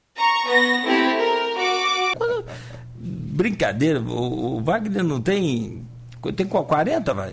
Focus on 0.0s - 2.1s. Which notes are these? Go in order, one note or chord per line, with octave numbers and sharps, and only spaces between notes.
A#5 C#6
B3 A#6
A3 C4 E4 G4
A#4
F#4 D6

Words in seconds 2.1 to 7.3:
Quando, brincadeira, o, o, Wagner não tem. Tem qual? 40, vai?